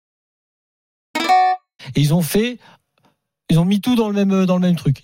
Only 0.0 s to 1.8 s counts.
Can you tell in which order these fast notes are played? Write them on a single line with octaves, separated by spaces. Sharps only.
D#4 E4 D5 F#4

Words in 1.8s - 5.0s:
et ils ont fait ils ont mis tout dans le même dans le même truc.